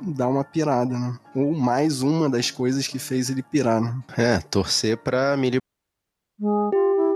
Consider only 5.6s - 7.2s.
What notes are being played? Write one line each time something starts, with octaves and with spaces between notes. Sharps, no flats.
G#3
F4 G4
E4